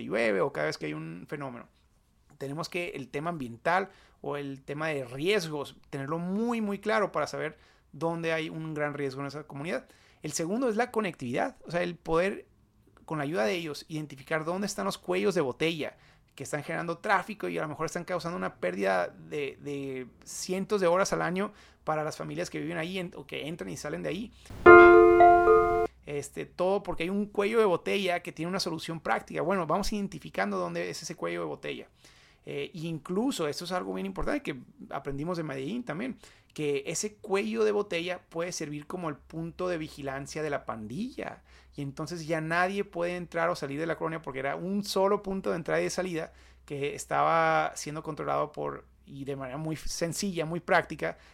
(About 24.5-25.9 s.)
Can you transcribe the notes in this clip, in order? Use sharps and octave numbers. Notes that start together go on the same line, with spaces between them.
F4 A4
A4
F5
A4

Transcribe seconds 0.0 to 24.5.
llueve o cada vez que hay un fenómeno. Tenemos que el tema ambiental o el tema de riesgos, tenerlo muy muy claro para saber dónde hay un gran riesgo en esa comunidad. El segundo es la conectividad, o sea, el poder con la ayuda de ellos, identificar dónde están los cuellos de botella que están generando tráfico y a lo mejor están causando una pérdida de, cientos de horas al año para las familias que viven ahí o que entran y salen de ahí.